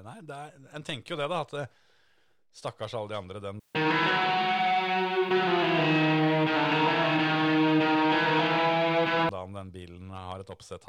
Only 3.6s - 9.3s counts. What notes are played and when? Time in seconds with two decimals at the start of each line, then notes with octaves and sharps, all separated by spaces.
3.75 D#3
3.90 E3
4.06 F#3
5.31 F#3
5.47 F3
5.62 E3
5.77 D#3
6.47 D#3
6.56 D3
6.72 D#3
6.87 E3
7.03 D#3
7.19 D#3
7.80 D#3
8.12 E3
8.26 D#3
8.39 E3
9.06 E3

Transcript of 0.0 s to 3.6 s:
Nei, det er, en tenker jo det, da. At det, stakkars alle de andre den